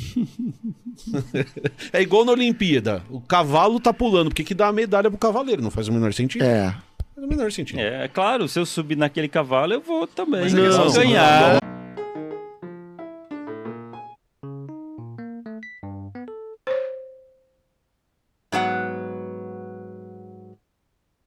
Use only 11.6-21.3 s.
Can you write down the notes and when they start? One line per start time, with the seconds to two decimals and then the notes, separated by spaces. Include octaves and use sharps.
11.62 B1
11.97 G#4
12.15 D#3
12.31 G#4
12.62 F3
12.99 E4
13.31 D4
13.47 A2
13.65 A#2
13.93 G#5
14.43 C#3
14.69 D#4
14.98 A#2
15.18 A#3
15.46 A3
15.63 B6
15.83 G2
16.15 B3
16.28 A4
16.67 C5 C#5
18.52 G#2 F#3 B3 F#5